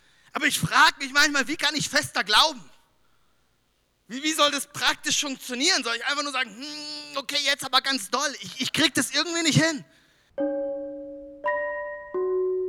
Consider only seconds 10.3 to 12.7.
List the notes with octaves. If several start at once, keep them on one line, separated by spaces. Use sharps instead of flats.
D4 C#5
D5 B5 A#6
F#4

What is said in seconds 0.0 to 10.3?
Aber ich frage mich manchmal, wie kann ich fester glauben? Wie, wie soll das praktisch funktionieren? Soll ich einfach nur sagen, hm, okay, jetzt aber ganz doll. Ich, ich kriege das irgendwie nicht hin.